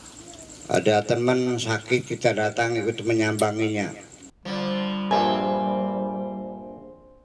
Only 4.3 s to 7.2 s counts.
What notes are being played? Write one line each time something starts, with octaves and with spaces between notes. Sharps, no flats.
D3 F3 G3
A#1 G2 C4 G#5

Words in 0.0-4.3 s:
Ada teman sakit kita datang ikut menyambanginya.